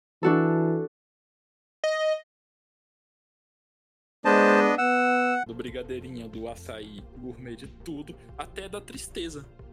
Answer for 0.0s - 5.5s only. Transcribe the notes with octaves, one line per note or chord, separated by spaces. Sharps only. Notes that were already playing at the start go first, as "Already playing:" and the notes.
E3 D4 F#4 A4
D#5
G#3 B3 D4 C5 D#5 A5
B3 F#5 E6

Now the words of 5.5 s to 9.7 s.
do brigadeirinho, do açaí, gourmet, de tudo, até da tristeza.